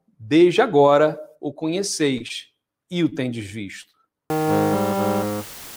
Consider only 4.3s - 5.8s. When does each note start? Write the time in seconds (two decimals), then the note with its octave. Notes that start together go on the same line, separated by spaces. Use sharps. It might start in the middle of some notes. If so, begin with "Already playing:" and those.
Already playing: D#3
4.47 G#2
4.71 G3
4.96 G#2